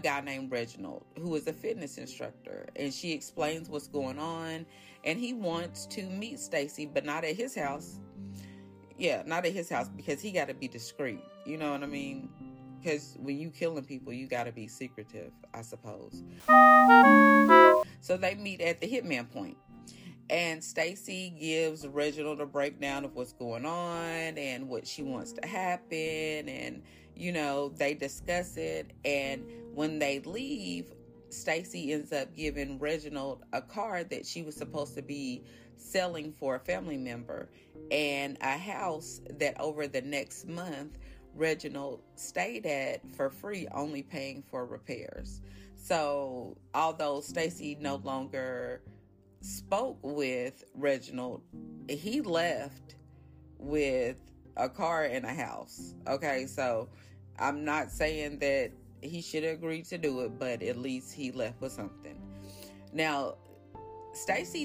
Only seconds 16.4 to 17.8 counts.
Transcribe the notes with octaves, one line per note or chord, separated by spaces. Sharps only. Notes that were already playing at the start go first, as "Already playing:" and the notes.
B3 D#5 G5
A#4
A3 D4 C#5
E4 F#4 C5 B5
D#5 C6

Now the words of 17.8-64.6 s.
So they meet at the hitman point. And Stacey gives Reginald a breakdown of what's going on and what she wants to happen and you know, they discuss it and when they leave, Stacey ends up giving Reginald a car that she was supposed to be selling for a family member and a house that over the next month Reginald stayed at for free, only paying for repairs. So, although Stacey no longer spoke with Reginald, he left with a car and a house. Okay, so I'm not saying that he should agree to do it, but at least he left with something. Now, Stacey